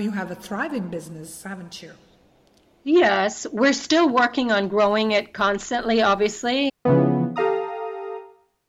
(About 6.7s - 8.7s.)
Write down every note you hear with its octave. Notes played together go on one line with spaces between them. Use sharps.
C#3 E3 F3 B3
G4 A4 F5 A#5 D#6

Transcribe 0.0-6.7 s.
you have a thriving business, haven't you? Yes, we're still working on growing it constantly. Obviously,